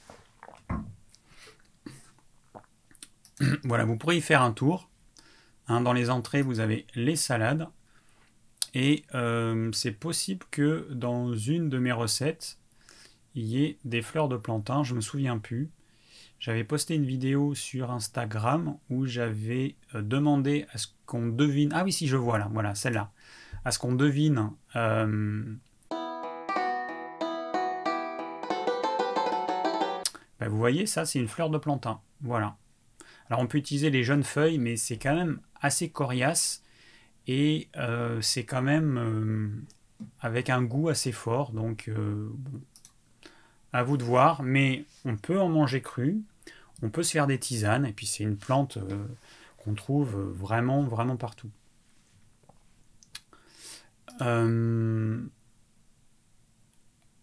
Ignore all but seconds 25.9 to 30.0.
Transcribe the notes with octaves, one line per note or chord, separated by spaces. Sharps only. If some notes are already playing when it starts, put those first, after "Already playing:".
B3 E4
E3
G4
B3 F#4
E3
B3 E4
E3 F#4
B3 E4 G4
E3
B4
C4 F#4 A4
G4 B4
C4 A4 C5
G4 B4
F#3 A4 C5
B4
F#4 A4
F#3 F#4 A4
E4 G4
A4
F#3 G4 B4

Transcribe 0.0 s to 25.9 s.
voilà, vous pourriez y faire un tour. Hein, dans les entrées, vous avez les salades. Et euh, c'est possible que dans une de mes recettes, il y ait des fleurs de plantain, je me souviens plus. J'avais posté une vidéo sur Instagram où j'avais euh, demandé à ce qu'on devine. Ah oui, si je vois là, voilà, celle-là. À ce qu'on devine. Euh,